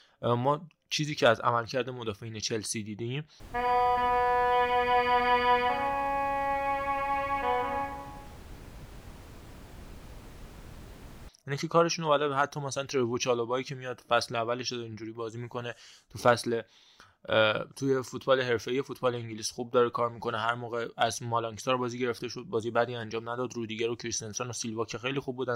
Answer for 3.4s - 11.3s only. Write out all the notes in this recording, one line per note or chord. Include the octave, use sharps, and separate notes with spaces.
B3
B3
C#4
B3
C#4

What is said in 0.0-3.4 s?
ما چیزی که از عملکرد مدافعین چلسی دیدیم